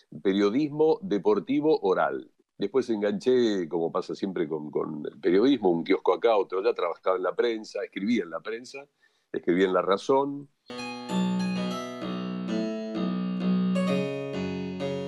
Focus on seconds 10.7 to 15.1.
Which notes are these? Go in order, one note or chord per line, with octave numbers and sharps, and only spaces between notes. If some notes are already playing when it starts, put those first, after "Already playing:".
Already playing: B2
G#5
B1 A5
G#5
B2
E5
B1
A2
B1
B1
C#5
C#3 D#5
F#2
C#3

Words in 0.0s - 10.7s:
periodismo deportivo oral. Después enganché, como pasa siempre con, el periodismo, un kiosco acá, otro allá, trabajaba en la prensa, escribía en la prensa, escribía en La Razón,